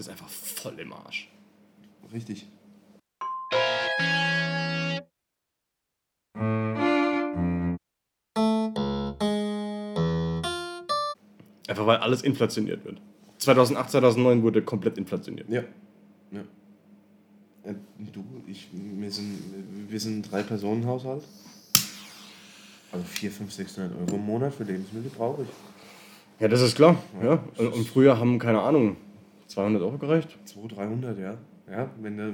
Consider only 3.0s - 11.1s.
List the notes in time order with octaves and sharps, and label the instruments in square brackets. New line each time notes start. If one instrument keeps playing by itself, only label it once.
[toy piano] C6
[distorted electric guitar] F4 A#4 [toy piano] C5 B5 [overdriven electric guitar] D#5 E5 [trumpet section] G#5
[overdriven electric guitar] E2 [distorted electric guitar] C#4
[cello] A2
D4 F4
F2
[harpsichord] A3
C#2
G#3
E2
F4
D5